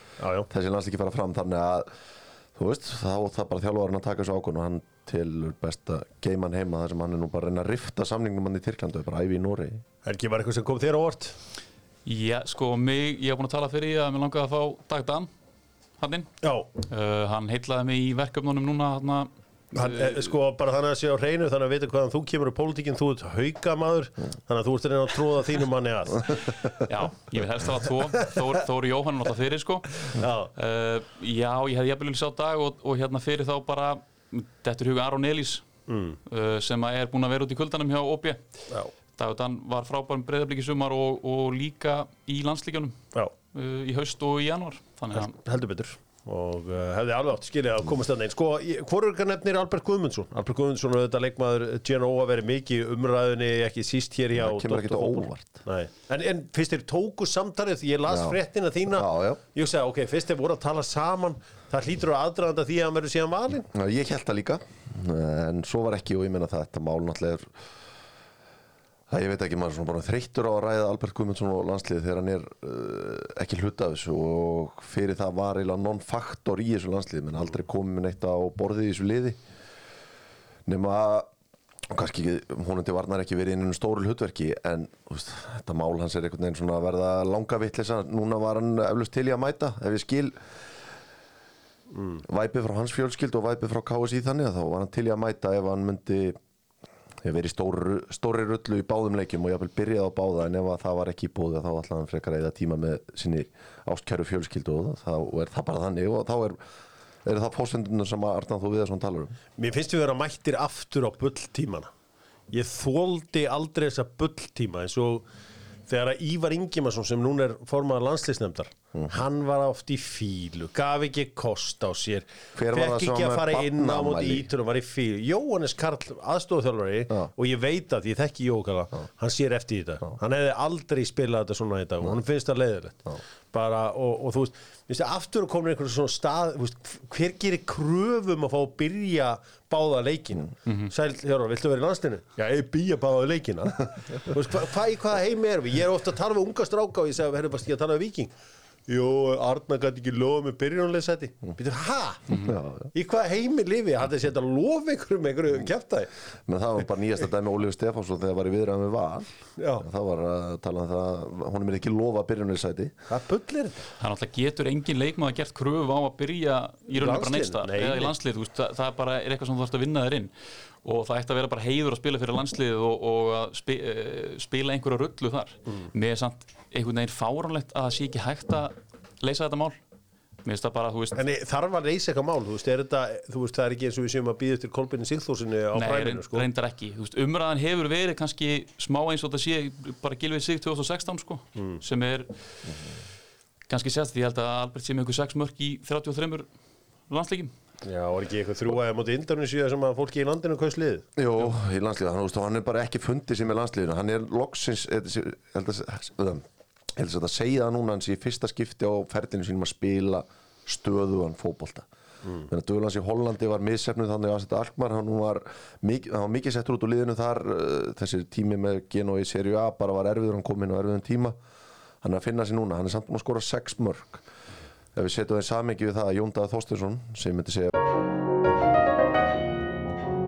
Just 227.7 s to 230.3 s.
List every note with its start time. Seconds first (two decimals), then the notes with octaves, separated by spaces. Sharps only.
227.73 C#3 A#4 C#5
227.92 F#3 C4 D#4 F#4
228.10 C#3
228.26 F#3 C4 D#4 F#4
228.44 C2 A#4 C#5
228.62 C3 D#3 F5
228.74 D#5
228.80 C2
228.86 C#5
228.97 C3 D#3 C5 D#5
229.14 D#2 D#5 F#5
229.33 C#3 F3
229.51 D#2
229.67 C#3 F3
229.85 F2
230.03 C#3 F#3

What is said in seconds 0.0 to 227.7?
Já, já. þessi landslíki fara fram þannig að þú veist, þá það bara þjálfarinn að taka þessu ákvörn og hann til best að geima hann heima þar sem hann er nú bara að reyna að rifta samningum hann í Tyrklandu, bara æfi í Nóri Helgi var eitthvað sem kom þér á óvart? Já, sko, mig, ég hef búin að tala fyrir því að mér langaði að fá Dag Dan, hann. Já, Uh, hann heitlaði mig í verkefnunum núna, hann hann, e, sko bara þannig að sé á hreinu þannig að vita hvaðan þú kemur í pólitíkinn þú ert haugamaður, þannig að þú ert að reyna að tróða þínum manni að. Já, ég vil helst hafa tvo Þór, Þór Jóhann náttúrulega fyrir sko. Já, uh, Já, ég hefði jafnvel sá dag og, og hérna fyrir þá bara Þetta er huga Aron Elís mm. uh, sem að er búin að vera út í kuldanum hjá OB já, Dagur Dan var frábærum breyðablík í sumar og, og líka í landslíkjunum já, uh, í haust og í januar Þannig að heldur betur og uh, hefði alveg átt skilja að komast þannig sko, hvorur nefnir Albert Guðmundsson Albert Guðmundsson og þetta leikmaður Genoa verið mikið í umræðunni ekki síst hér óvart. Nei. en, en fyrst þeir tóku samtalið því ég las Já. fréttina þína Já, já. ég sagði ok, fyrst þeir voru að tala saman það hlýtur að aðdraðanda því að hann verður síðan valinn Já, Ég held það líka en svo var ekki og ég meina það þetta mál náttúrulega er það ég veit ekki, maður er svona bara þreyttur á að ræða Albert Guðmundsson og landsliði þegar hann er uh, ekki hluta af þessu og fyrir það var eiginlega non-faktor í þessu landsliði. Menn aldrei komið neitt á borðið í þessu liði. Nema kannski ekki, húnandi varnar ekki verið inn í einu stóru hlutverki en veist, þetta mál hans er einhvern veginn svona að verða langa vitleisa núna var hann eflust til í að mæta ef ég skil. Væpið frá hans fjölskyld og væpið frá KSI þannig að þá var hann til í að mæta ef hann myndi ég verið stóri, stóri rullu í báðum leikjum og ég vil byrja á báða en ef að það var ekki bóði þá ætlaði hann frekar að eða tíma með sinni ástkæru fjölskyldu og þá er það bara þannig og þá er, er það fósendunum sem að Arnan þú Viðarsson talar um. Mér finnst við vera mættir aftur á bulltímana. Ég þóldi aldrei þessa bulltíma eins og þegar að Ívar Ingimarsson sem núna er formaður landsliðsnefndar hann var oft í fílu gaf ekki kost á sér fekk ekki að fara inn á móti barnaafmæli? ítur og var í fílu Jóhannes Karl, aðstofþjálfari Já. og ég veit að ég þekki Jókala hann sér eftir í þetta, hann hefði aldrei spilað þetta svona í dag og hann finnst það leiðilegt bara, og, og þú veist, veist aftur koma einhvern svona stað veist, hver gerir kröfum að fá að byrja báða leikina Sæl, Hjörvar, viltu vera í landslinu? Já, ég byrja báða leikina veist, hva, hva, í heimi erum við? Ég er ofta að tala við unga stráka og ég segi, herru, varst ég að tala við Viking? Jó, Arna gæti ekki lofa með byrjunarlegsæti mm. Býtur, ha? Já, já. Í hvaða heimi lifi? Hann er sett að lofa einhverjum einhverju kæftæði menn það var bara nýjasta dæmi Ólífur Stefánsson þegar var í viðræðum við val Já. það var að tala um það honum er ekki lofa byrjunarlegsæti Hvað bullir? Það náttúrulega getur engin leikmaður gert kröfu á að byrja í rauninni bara Landsliðinu? neitsta Nei, eða í landslið, þú veist, það, það er bara er eitthvað sem þú þarfst að vinna þér inn og það ætti að vera bara heiður að spila fyrir landsliðið og, og að spi, uh, spila einhverja rullu þar mm. er samt einhvern veginn fáránlegt að það sé ekki hægt að leysa þetta mál bara, veist En þarf að reysa eitthvað mál, þú veist, er þetta, þú veist, það er ekki eins og við séum að býða eftir Kolbinni Sigþórsinni á reynd, sko. reyndar ekki veist, umræðan hefur verið kannski smá eins og þetta sé bara gilvið sig 2016 sko, Mm. sem er kannski sérst því að Albert sé með ykkur 6 mörk í 33 landsleikim Já, var ekki eitthvað þrjúaði móti Indonesia sem að fólki í landinu kaus liðið? Jó, í landslíða, hann, hann er bara ekki fundið sem er landslíðinu, hann er loksins ég held að- ég held að að þetta segja það núna hans í fyrsta skipti á ferðinu sínum að spila stöðugan fótbolta mm. þannig að Dölans í Hollandi var missefnuð þannig að þetta Alkmaar, hann var mikið, hann var mikið settur út úr liðinu þar uh, þessi tími með Geno í Serie A bara var erfiður, hann kom inn á erfiðum tíma hann er að finna sér núna, hann er samt búin að skora 6 mörg ef við setjum það í samengi við það að Jón Daði Þorstinsson sem myndi segja